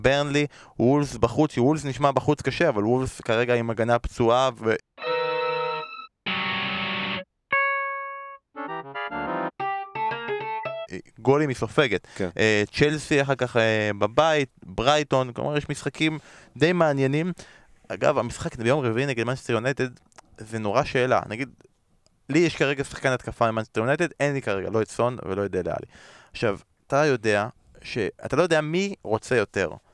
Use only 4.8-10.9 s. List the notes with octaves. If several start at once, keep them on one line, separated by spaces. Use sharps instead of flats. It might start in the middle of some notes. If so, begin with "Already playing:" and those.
A#4 B4 D#5 E6
G2 F#3
C#5
C#4 D4 A4
E3 G4 A#5
C#3
G#4 D5 F5 B5 F6
D2 F#3 A#3 D4 F5 F6
E3 F3 G3 C4 D#4 F4
G4
A3
A#3
G#4
A3
E5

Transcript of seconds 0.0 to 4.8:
ברנלי, וולס בחוץ, וולס נשמע בחוץ קשה, אבל וולס כרגע עם הגנה פצועה